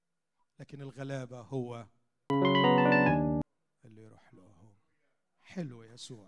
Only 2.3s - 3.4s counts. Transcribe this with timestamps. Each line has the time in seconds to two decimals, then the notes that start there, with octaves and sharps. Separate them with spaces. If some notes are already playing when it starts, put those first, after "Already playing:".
Already playing: C#3 B5
2.42 F#3 C6
2.55 B5
2.64 B3 A#5
2.78 A5
2.85 D4
2.92 A5
3.06 D#2 G#5